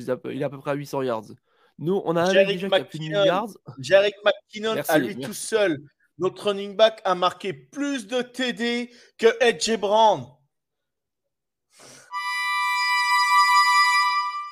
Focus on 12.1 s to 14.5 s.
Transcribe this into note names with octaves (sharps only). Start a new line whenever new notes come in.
B5 D6